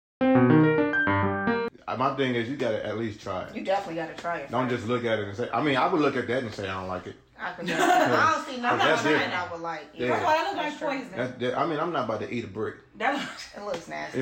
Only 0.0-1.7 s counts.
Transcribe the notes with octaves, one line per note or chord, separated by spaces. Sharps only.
C4
B2
D#3
A#4
D4
G6
G2
G3
A#3